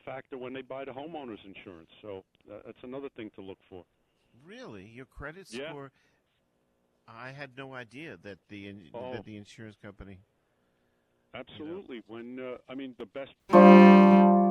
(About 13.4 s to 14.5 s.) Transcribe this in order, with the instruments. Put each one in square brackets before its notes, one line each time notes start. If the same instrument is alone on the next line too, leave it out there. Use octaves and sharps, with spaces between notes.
[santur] F3 D4 C#6 [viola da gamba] G3